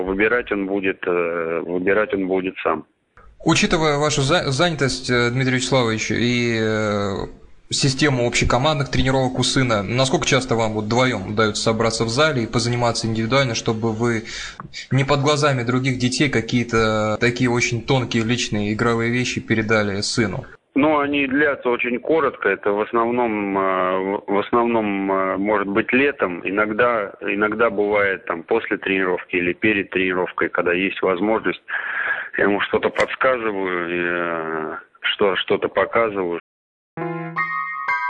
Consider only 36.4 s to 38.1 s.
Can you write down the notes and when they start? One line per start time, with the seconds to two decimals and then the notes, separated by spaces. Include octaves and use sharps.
36.97 E3 F4
37.36 C6 C#6 D#6 A#6 C7
37.88 B5 C#6 G6 C7